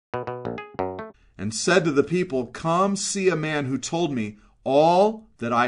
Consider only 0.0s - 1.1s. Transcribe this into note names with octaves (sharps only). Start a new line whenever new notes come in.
B2
B2
A#1
G#4
F#2
A3